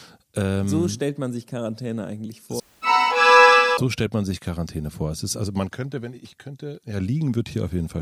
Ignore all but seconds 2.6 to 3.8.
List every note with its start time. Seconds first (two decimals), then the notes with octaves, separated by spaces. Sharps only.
2.83 F#5 A#5 B5 E6 C#7
3.13 B4 G#5 D6 E6 G#6